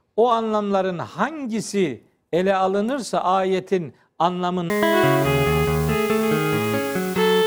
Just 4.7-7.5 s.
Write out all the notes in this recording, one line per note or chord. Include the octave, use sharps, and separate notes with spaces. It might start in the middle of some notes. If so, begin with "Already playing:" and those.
Already playing: G#3
E4
F#4
C#3
D#2 G#4
D#2
D#2
A3 G#4
A3
G#4
D#3
A2
C#4
F#3
F#3 A4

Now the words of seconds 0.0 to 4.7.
o anlamların hangisi ele alınırsa ayetin anlamı